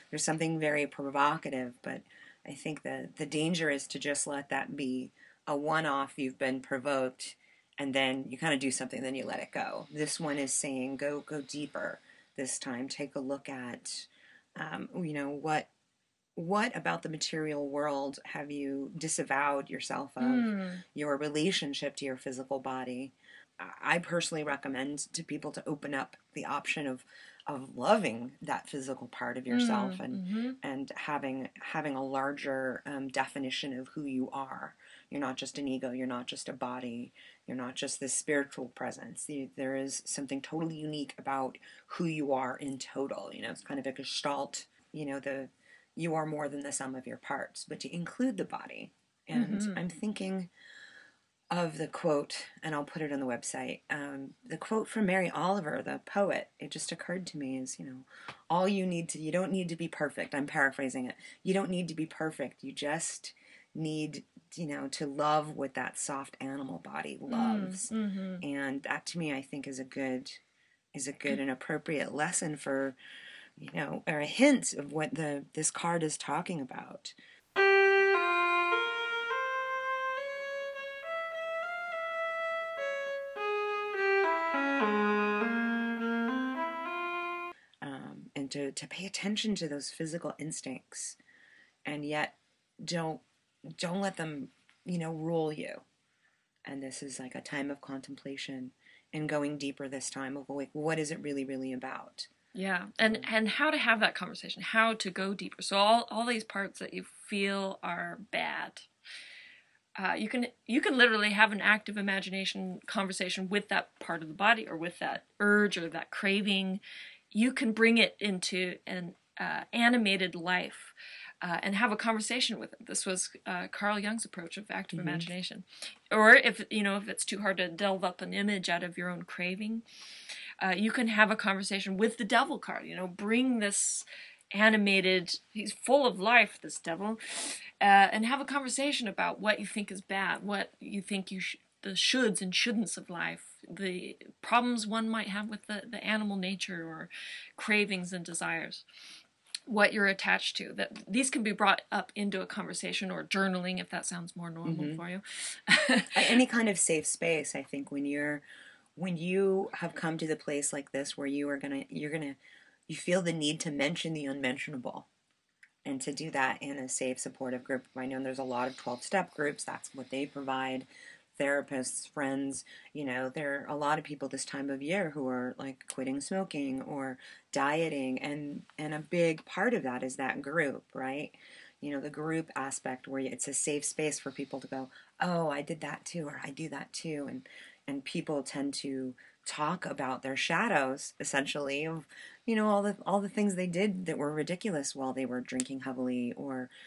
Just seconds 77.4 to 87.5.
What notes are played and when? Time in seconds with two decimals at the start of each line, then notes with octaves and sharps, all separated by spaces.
77.56 G4
78.14 F4
78.72 A#4
79.30 C5
80.17 C#5
80.75 C#5
81.05 E5
81.34 E5
81.63 F5
81.92 E5
82.78 C#5
83.37 G#4
83.96 G4
84.24 E4
84.54 C#4
84.82 G#3
85.41 A#3
85.99 A#3
86.28 C4
86.57 E4
86.85 F4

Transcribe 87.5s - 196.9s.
um, and to to pay attention to those physical instincts and yet don't don't let them you know rule you and this is like a time of contemplation and going deeper this time of like what is it really really about yeah, and and how to have that conversation, how to go deeper. So all all these parts that you feel are bad, uh, you can you can literally have an active imagination conversation with that part of the body or with that urge or that craving. You can bring it into an uh, animated life. Uh, and have a conversation with it. This was uh, Carl Jung's approach of active mm-hmm. imagination. Or if you know if it's too hard to delve up an image out of your own craving, uh, you can have a conversation with the devil card. You know, bring this animated, he's full of life, this devil, uh, and have a conversation about what you think is bad, what you think you sh- the shoulds and shouldn'ts of life, the problems one might have with the, the animal nature or cravings and desires. What you're attached to. That these can be brought up into a conversation or journaling if that sounds more normal Mhm. for you. any kind of safe space i think when you're when you have come to the place like this where you are gonna you're gonna you feel the need to mention the unmentionable and to do that in a safe supportive group i know there's a lot of 12 step groups that's what they provide therapists friends you know there are a lot of people this time of year who are like quitting smoking or dieting and and a big part of that is that group right? You know the group aspect where it's a safe space for people to go oh i did that too or i do that too and and people tend to talk about their shadows essentially of you know all the all the things they did that were ridiculous while they were drinking heavily or